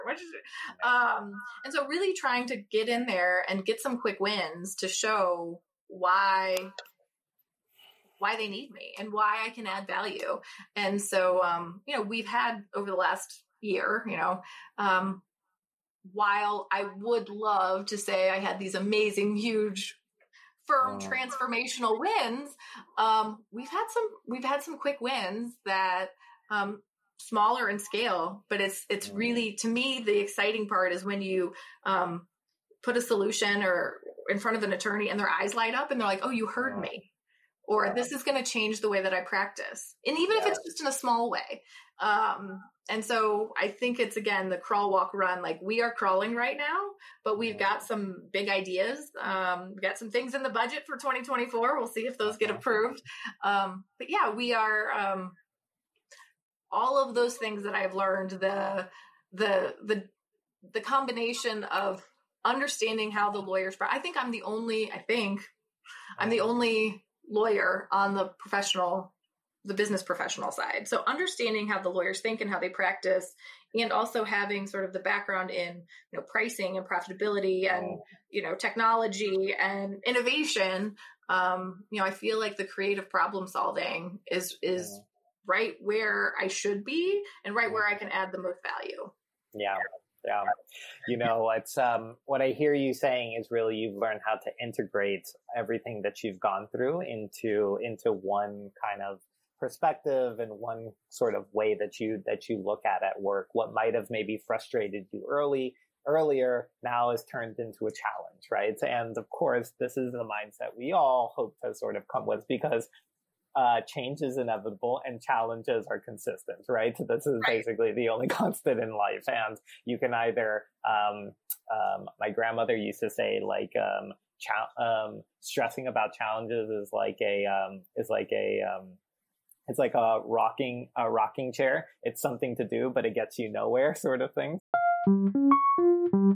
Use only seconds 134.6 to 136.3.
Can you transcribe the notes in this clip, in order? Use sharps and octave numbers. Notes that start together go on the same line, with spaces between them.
F5
G3
C#4
C#6
F4
G3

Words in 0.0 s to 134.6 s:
What is it? Um, and so really trying to get in there and get some quick wins to show why, why they need me and why I can add value. And so, um, you know, we've had over the last year, you know, um, while I would love to say I had these amazing, huge firm transformational wins um, we've had some we've had some quick wins that um, smaller in scale but it's it's really to me the exciting part is when you um, put a solution or in front of an attorney and their eyes light up and they're like oh you heard me or this is going to change the way that i practice and even if it's just in a small way um, and so I think it's again the crawl, walk, run. Like we are crawling right now, but we've got some big ideas. Um, we got some things in the budget for 2024. We'll see if those get approved. Um, but yeah, we are. Um, all of those things that I've learned, the the the the combination of understanding how the lawyers. I think I'm the only. I think I'm the only lawyer on the professional the business professional side. So understanding how the lawyers think and how they practice and also having sort of the background in, you know, pricing and profitability and, oh. you know, technology and innovation. Um, you know, I feel like the creative problem solving is, is right where I should be and right where I can add the most value. Yeah. Yeah. You know, it's um what I hear you saying is really you've learned how to integrate everything that you've gone through into into one kind of perspective and one sort of way that you that you look at at work. What might have maybe frustrated you early earlier now is turned into a challenge right? And of course this is the mindset we all hope to sort of come with because uh, change is inevitable and challenges are consistent right? So this is basically the only constant in life. And you can either um, um, my grandmother used to say like um, cha- um, stressing about challenges is like a um, is like a um, it's like a rocking a rocking chair. It's something to do, but it gets you nowhere, sort of thing.